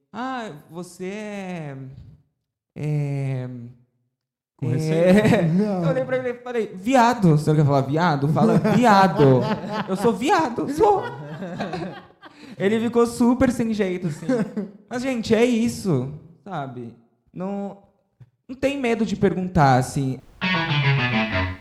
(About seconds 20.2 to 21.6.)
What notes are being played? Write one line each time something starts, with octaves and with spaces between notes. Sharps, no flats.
F#3
E3
D3
C#3
B2
A2
F#2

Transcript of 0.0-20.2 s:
"Ah, você é é Com é... receio? Eu olhei pra ele e falei, viado. Você não quer falar viado? Fala viado. Eu sou viado, sou. Ele ficou super sem jeito, assim. Mas, gente, é isso, sabe? Não, não tem medo de perguntar, assim.